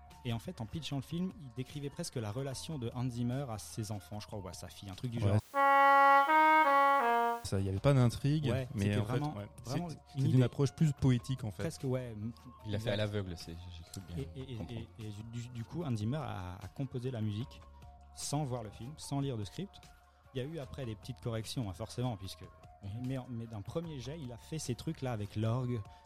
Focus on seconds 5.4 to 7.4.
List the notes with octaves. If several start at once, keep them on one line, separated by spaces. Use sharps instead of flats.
C#4
D#4
C#4
A#3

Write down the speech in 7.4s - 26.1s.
ça, il y avait pas d'intrigue, Ouais, mais fait, vraiment- ouais, vraiment c'est- une c'est une idée. approche plus poétique en fait. Presque, ouais. Il l'a fait à l'aveugle, c'est, j'ai cru bien. Et, et- et- comprendre. et- et du, du coup, Hans Zimmer a, a composé la musique sans voir le film, sans lire de script. Il y a eu après des petites corrections, hein, forcément, puisque. Mhm. Mais, d'un premier jet, il a fait ces trucs-là avec l'orgue.